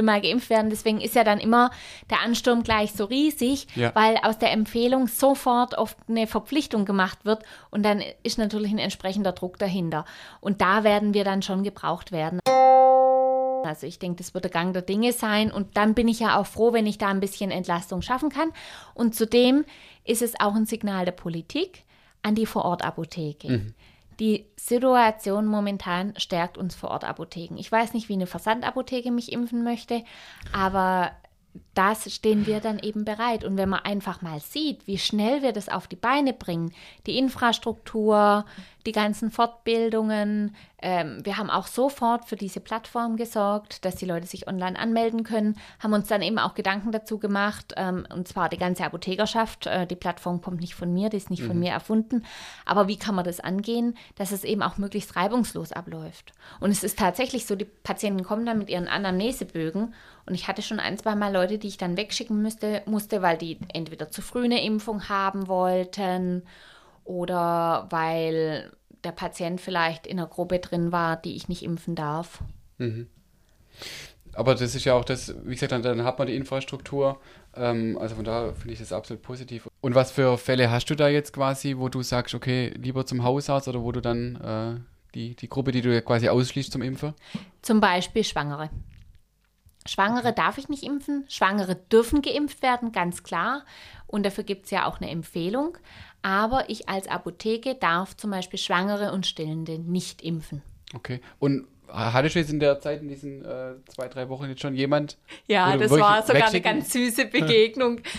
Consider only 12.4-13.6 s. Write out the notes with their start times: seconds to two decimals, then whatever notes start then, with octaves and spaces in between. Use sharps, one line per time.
12.46 C4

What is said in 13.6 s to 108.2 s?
Also ich denke, das wird der Gang der Dinge sein und dann bin ich ja auch froh, wenn ich da ein bisschen Entlastung schaffen kann. Und zudem ist es auch ein Signal der Politik an die Vorortapotheke. Mhm. Die Situation momentan stärkt uns Vorortapotheken. Ich weiß nicht, wie eine Versandapotheke mich impfen möchte, aber das stehen wir dann eben bereit. Und wenn man einfach mal sieht, wie schnell wir das auf die Beine bringen, die Infrastruktur, die ganzen Fortbildungen. Ähm, wir haben auch sofort für diese Plattform gesorgt, dass die Leute sich online anmelden können, haben uns dann eben auch Gedanken dazu gemacht, ähm, und zwar die ganze Apothekerschaft. Äh, die Plattform kommt nicht von mir, die ist nicht mhm. von mir erfunden. Aber wie kann man das angehen, dass es eben auch möglichst reibungslos abläuft? Und es ist tatsächlich so, die Patienten kommen dann mit ihren Anamnesebögen und ich hatte schon ein, zwei Mal Leute, die ich dann wegschicken müsste, musste, weil die entweder zu früh eine Impfung haben wollten oder weil der Patient vielleicht in einer Gruppe drin war, die ich nicht impfen darf. Mhm. Aber das ist ja auch das, wie gesagt, dann, dann hat man die Infrastruktur. Ähm, also von daher finde ich das absolut positiv. Und was für Fälle hast du da jetzt quasi, wo du sagst, okay, lieber zum Hausarzt oder wo du dann äh, die, die Gruppe, die du quasi ausschließt zum Impfen? Zum Beispiel Schwangere. Schwangere darf ich nicht impfen. Schwangere dürfen geimpft werden, ganz klar. Und dafür gibt es ja auch eine Empfehlung. Aber ich als Apotheke darf zum Beispiel Schwangere und Stillende nicht impfen. Okay. Und Hattest du jetzt in der Zeit, in diesen äh, zwei, drei Wochen jetzt schon jemand? Ja, das war sogar eine ganz süße Begegnung.